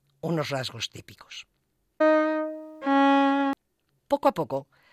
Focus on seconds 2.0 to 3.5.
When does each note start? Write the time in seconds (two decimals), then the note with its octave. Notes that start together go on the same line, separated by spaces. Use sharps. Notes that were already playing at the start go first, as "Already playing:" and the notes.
Already playing: D#4
2.85 C#4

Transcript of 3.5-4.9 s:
Poco a poco